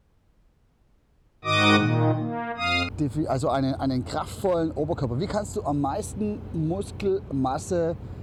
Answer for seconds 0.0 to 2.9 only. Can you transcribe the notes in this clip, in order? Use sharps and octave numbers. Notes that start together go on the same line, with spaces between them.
G#2 D#3 F#4 D#5 D6 D#6
A#2 D#3
A#3
F2 F5 D#6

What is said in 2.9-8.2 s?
also einen, einen kraftvollen Oberkörper? Wie kannst du am meisten Muskelmasse